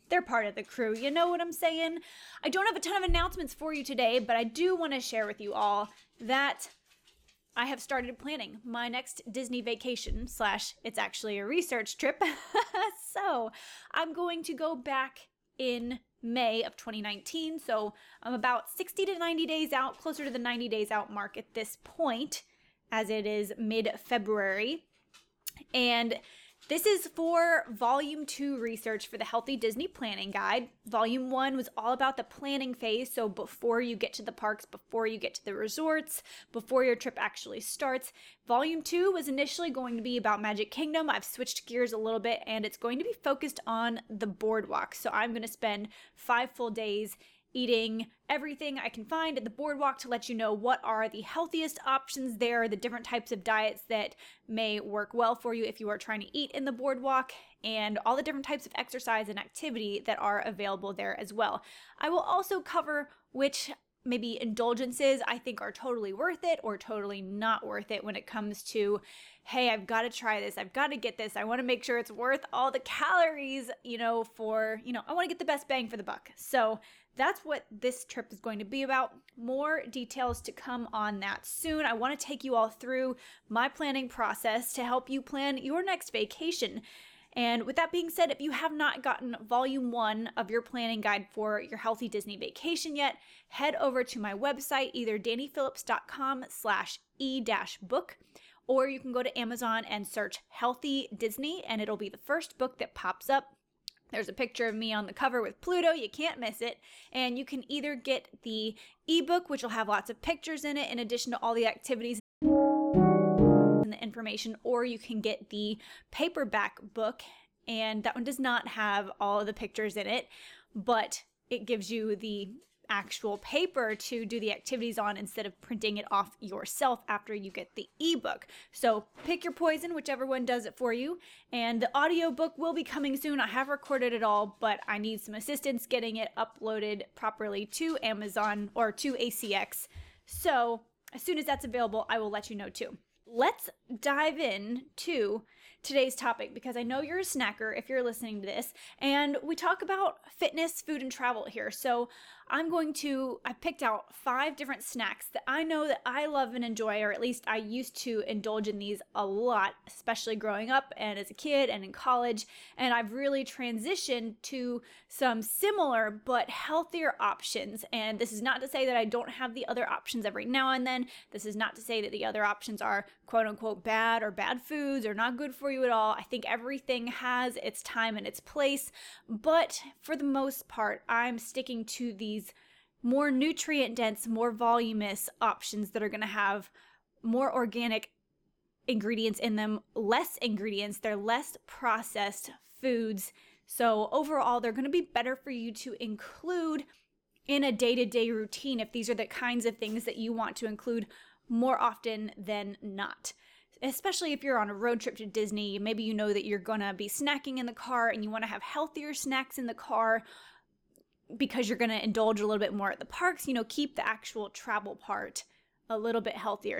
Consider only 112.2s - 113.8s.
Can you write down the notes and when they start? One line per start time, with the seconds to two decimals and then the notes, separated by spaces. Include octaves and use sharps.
112.42 C#4 D#4
112.94 E3 G3 F#4
113.38 C#3 G#3 D4 F4 G#4 A#4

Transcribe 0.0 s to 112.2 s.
They're part of the crew. You know what I'm saying? I don't have a ton of announcements for you today, but I do want to share with you all that I have started planning my next Disney vacation, slash, it's actually a research trip. so I'm going to go back in May of 2019. So I'm about 60 to 90 days out, closer to the 90 days out mark at this point, as it is mid February. And this is for volume two research for the Healthy Disney Planning Guide. Volume one was all about the planning phase. So, before you get to the parks, before you get to the resorts, before your trip actually starts. Volume two was initially going to be about Magic Kingdom. I've switched gears a little bit and it's going to be focused on the boardwalk. So, I'm going to spend five full days eating everything I can find at the boardwalk to let you know what are the healthiest options there, the different types of diets that may work well for you if you are trying to eat in the boardwalk, and all the different types of exercise and activity that are available there as well. I will also cover which maybe indulgences I think are totally worth it or totally not worth it when it comes to, hey, I've got to try this, I've got to get this, I want to make sure it's worth all the calories, you know, for, you know, I want to get the best bang for the buck. So that's what this trip is going to be about. More details to come on that soon. I want to take you all through my planning process to help you plan your next vacation. And with that being said, if you have not gotten volume one of your planning guide for your healthy Disney vacation yet, head over to my website, either danyephillips.com slash e-book, or you can go to Amazon and search Healthy Disney, and it'll be the first book that pops up. There's a picture of me on the cover with Pluto. You can't miss it. And you can either get the ebook, which will have lots of pictures in it, in addition to all the activities